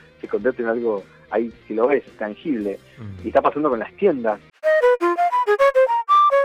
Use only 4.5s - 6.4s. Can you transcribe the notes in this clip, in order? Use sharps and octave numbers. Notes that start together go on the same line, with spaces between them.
D#5
B4
F4
F5
B5
G#4
C#5
C5
A#5
D6
C#5